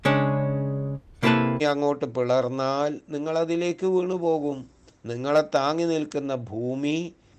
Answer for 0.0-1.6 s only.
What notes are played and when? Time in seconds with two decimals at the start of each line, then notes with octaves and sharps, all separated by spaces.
0.05 C#3 G#3 C#4 D4
1.23 C3 A#3 E4 G4 A4 B4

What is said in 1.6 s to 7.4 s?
അങ്ങോട്ട് പിളർന്നാൽ നിങ്ങളതിലേക്ക് വീണുപോകും. നിങ്ങളെ താങ്ങി നിൽക്കുന്ന ഭൂമി